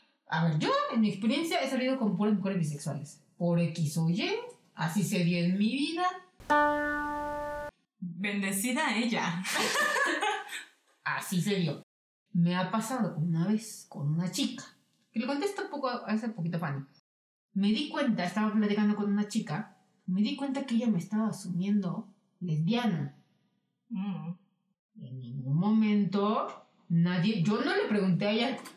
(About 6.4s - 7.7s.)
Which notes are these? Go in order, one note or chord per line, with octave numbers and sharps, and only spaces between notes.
D4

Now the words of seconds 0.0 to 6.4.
A ver, yo en mi experiencia he salido con puras mujeres bisexuales. Por X o Y, así se dio en mi vida,